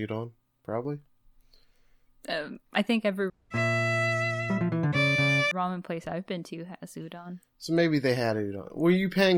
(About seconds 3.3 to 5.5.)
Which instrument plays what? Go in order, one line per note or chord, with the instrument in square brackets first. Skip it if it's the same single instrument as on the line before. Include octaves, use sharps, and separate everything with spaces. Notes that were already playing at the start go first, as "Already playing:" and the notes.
[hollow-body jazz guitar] A#2 [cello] E5
[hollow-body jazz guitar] G3
F3
E3
D3
[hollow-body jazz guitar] C#3 [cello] D5
[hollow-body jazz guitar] C#3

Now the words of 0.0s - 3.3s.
udon, probably. Um, I think every